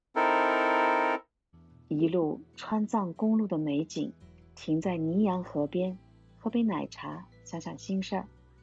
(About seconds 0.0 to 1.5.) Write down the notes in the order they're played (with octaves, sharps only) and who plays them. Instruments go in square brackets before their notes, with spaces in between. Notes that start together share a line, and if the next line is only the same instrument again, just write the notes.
[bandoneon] C4 D#4 E4 A4 A#4